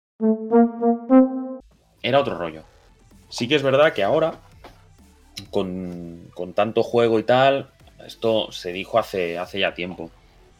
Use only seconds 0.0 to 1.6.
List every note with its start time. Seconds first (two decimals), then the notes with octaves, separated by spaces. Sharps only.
0.22 A3
0.52 A#3
0.82 A#3
1.10 C4